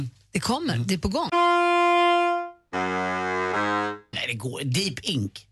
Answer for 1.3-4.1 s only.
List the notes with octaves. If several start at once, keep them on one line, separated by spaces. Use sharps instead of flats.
F4
F#2
G#2